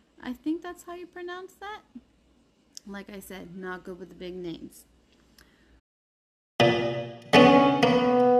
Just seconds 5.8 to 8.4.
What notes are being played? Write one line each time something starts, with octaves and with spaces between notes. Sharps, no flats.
A#2
D3 G#3 B3 C#4
A#3 B3